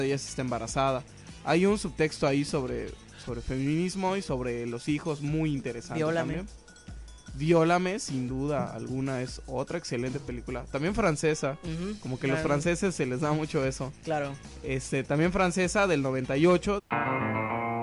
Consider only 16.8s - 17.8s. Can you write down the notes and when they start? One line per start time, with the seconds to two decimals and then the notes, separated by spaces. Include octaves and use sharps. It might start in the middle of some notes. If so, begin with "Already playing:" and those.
16.92 A#2 D3
17.06 C3 D#3
17.21 A2 C3
17.35 A2
17.50 A#2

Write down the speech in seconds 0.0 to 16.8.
de ellas está embarazada. Hay un subtexto ahí sobre, sobre feminismo y sobre los hijos muy interesante Viólame. también. Viólame, sin duda alguna, es otra excelente película. También francesa. Como que los franceses se les da mucho eso. Claro. Este, también francesa del 98